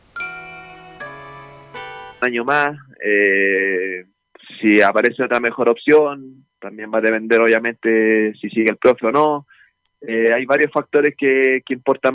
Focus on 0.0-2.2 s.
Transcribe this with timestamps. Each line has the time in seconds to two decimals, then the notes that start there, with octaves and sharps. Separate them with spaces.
0.16 E3 F#4 F6 D7
1.00 C#3 E4 D5 G#6
1.74 G4 A4 B4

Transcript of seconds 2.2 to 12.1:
año más, eh, si aparece otra mejor opción, también va a depender obviamente si sigue el profe o no. Eh, hay varios factores que, que importan